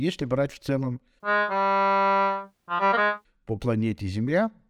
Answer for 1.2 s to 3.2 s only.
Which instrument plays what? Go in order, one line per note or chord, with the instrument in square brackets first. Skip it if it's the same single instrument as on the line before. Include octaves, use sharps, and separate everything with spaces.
[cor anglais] G#3
G3
F3
G3
A#3
G#3